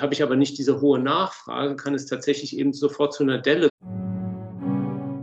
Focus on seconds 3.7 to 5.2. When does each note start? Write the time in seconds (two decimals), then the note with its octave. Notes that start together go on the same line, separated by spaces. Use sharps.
3.82 G#1 F#2 A2 F#3
4.59 A#2 C#3 G3 B3 C#4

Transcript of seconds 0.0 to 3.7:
Habe ich aber nicht diese hohe Nachfrage, kann es tatsächlich eben sofort zu einer Delle